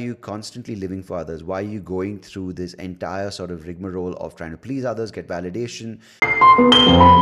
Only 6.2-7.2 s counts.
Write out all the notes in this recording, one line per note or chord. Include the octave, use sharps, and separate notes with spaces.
C7
C6
B3
G7
F2
B5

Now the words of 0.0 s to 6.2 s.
you constantly living for others? Why are you going through this entire sort of rigmarole of trying to please others, get validation,